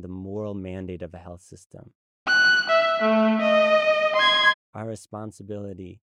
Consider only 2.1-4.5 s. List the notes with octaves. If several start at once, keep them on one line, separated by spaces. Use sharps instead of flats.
F#6
E5
A3
D#5
C6 G#6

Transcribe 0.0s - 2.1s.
the moral mandate of a health system.